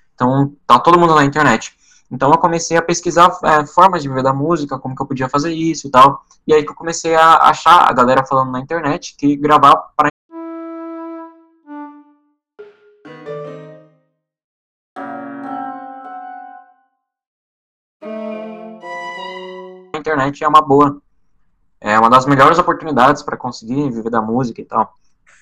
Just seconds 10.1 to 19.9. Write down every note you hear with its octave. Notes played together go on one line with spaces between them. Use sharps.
E4
D4
G#4
D#3 B3
D#3 A4 D5
C4 D#4
A#2 C#3 F#3
C4 F#5
F#5
A3 D#4
F3
F3 B5
F#3